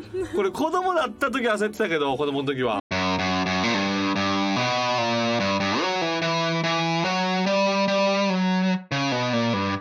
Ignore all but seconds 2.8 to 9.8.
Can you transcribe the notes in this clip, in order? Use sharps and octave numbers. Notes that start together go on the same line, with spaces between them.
F#2
F#2
F#2
A#2
G2
G2
B2
A#2
G2
G2
F#3
E3
E3
E3
F#3
G3
G3
F#3
C#3
B2
A#2
G2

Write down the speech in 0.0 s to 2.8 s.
これ子供だった時は焦ってたけど子供の時は。